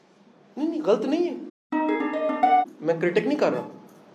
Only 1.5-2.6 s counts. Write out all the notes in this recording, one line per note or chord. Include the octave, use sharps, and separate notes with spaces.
D#4
G#4
D4
D#5
D4
F#5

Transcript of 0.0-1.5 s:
نہیں نہیں، غلط نہیں ہے۔